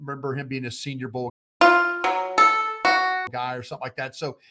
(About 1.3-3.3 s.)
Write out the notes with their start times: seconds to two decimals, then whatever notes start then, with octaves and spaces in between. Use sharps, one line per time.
1.61 F4
2.04 F#3
2.38 A4
2.85 F#4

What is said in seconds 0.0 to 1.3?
remember him being a senior bowl